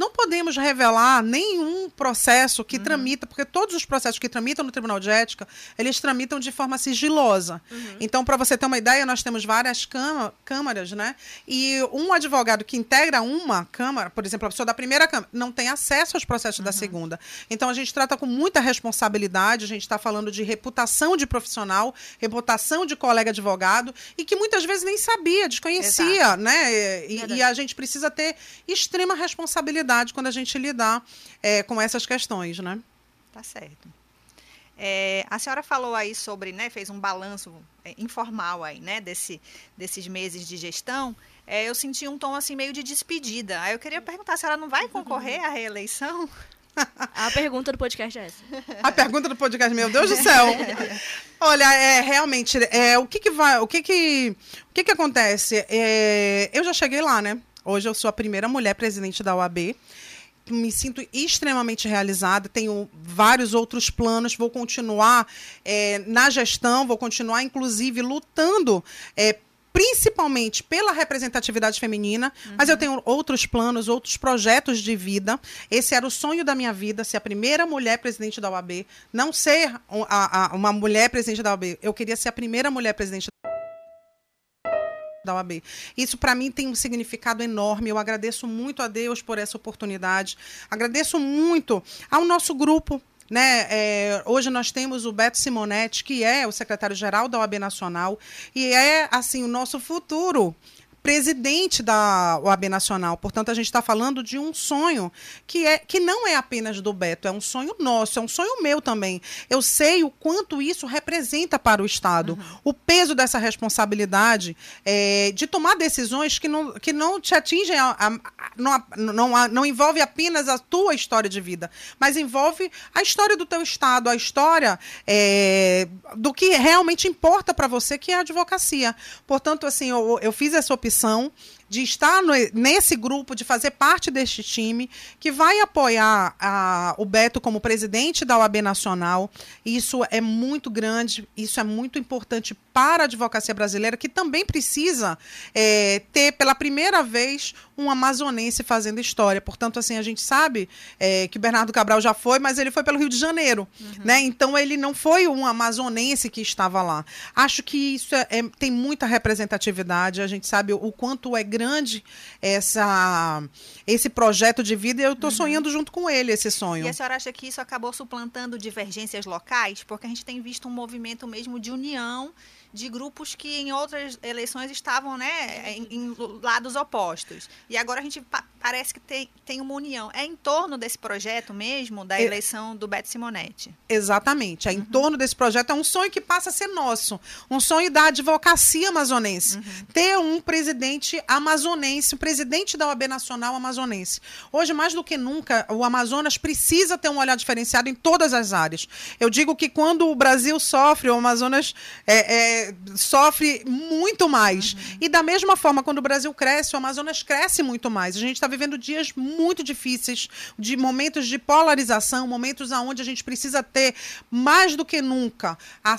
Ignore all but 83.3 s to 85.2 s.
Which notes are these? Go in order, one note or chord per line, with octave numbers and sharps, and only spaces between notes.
E5
E5
D#5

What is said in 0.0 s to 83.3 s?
não podemos revelar nenhum processo que uhum. tramita, porque todos os processos que tramitam no Tribunal de Ética, eles tramitam de forma sigilosa. Uhum. Então, para você ter uma ideia, nós temos várias câmaras, né? E um advogado que integra uma câmara, por exemplo, a pessoa da primeira câmara, não tem acesso aos processos uhum. da segunda. Então, a gente trata com muita responsabilidade, a gente está falando de reputação de profissional, reputação de colega advogado, e que muitas vezes nem sabia, desconhecia, Exato. né? E, e, a gente precisa ter extrema responsabilidade quando a gente lidar é, com essas questões, né? Tá certo. É, a senhora falou aí sobre, né, fez um balanço é, informal aí, né, desse, desses meses de gestão. É, eu senti um tom assim meio de despedida. Aí eu queria perguntar se ela não vai concorrer à reeleição. A pergunta do podcast é essa. A pergunta do podcast, meu Deus do céu. Olha, é realmente, é, o que que vai, o que que, o que que acontece? É, eu já cheguei lá, né? Hoje eu sou a primeira mulher presidente da OAB me sinto extremamente realizada, tenho vários outros planos, vou continuar é, na gestão, vou continuar, inclusive, lutando é, principalmente pela representatividade feminina, uhum. mas eu tenho outros planos, outros projetos de vida. Esse era o sonho da minha vida, ser a primeira mulher presidente da UAB, não ser a, a, uma mulher presidente da UAB, eu queria ser a primeira mulher presidente